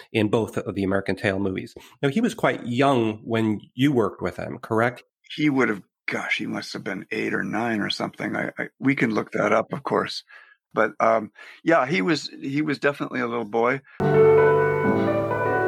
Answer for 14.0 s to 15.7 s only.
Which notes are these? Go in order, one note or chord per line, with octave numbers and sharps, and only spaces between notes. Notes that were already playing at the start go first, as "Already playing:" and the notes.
Already playing: G2 D3 A3 F#4
A4
B4
A2 G3
D5
B4
F#4